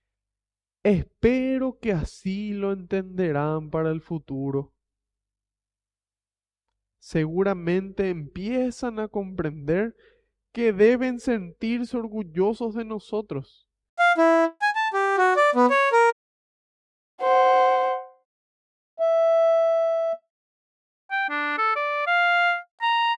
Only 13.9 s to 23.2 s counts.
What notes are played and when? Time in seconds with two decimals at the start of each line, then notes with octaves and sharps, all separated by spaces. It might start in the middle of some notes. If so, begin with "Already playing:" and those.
13.99 F5
14.18 E4
14.62 G#5
14.75 A5
14.93 G4
15.18 F#4
15.36 D5
15.55 B3
15.70 C#5
15.92 A#4
17.22 C5 F#5
19.00 E5
21.11 G5
21.29 D4
21.58 A4
21.76 D5
22.06 F5
22.82 A#5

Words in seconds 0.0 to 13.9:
espero que así lo entenderán para el futuro. Seguramente empiezan a comprender que deben sentirse orgullosos de nosotros,